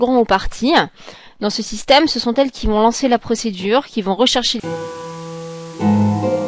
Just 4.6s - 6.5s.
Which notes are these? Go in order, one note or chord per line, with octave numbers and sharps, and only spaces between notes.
E3
G#2 E3 A4
A#3 C5